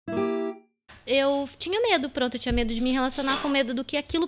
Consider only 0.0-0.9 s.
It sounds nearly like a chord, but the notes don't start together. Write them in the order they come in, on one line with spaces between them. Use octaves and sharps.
E4 A#3 G4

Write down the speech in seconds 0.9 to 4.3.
eu tinha medo, pronto, eu tinha medo de me relacionar com medo do que aquilo